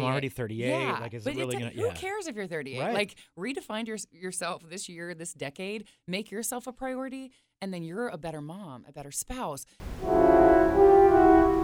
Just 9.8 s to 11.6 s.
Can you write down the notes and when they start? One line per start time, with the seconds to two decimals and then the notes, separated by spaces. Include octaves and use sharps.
10.01 C#2 C#3 F3 E4 F#4
10.73 F4 G4
11.09 E4 F#4